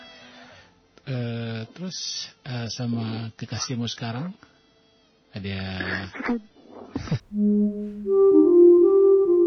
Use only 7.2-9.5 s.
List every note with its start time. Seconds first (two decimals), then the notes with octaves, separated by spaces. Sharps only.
7.31 G#3
8.06 G4
8.32 D#4
8.44 F4
8.81 G4
9.18 G4
9.26 F4